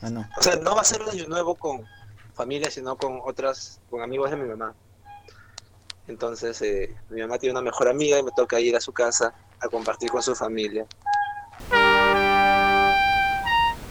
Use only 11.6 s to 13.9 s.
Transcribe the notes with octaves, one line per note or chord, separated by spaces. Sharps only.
G3 D4 G4 A#4
G5
A#5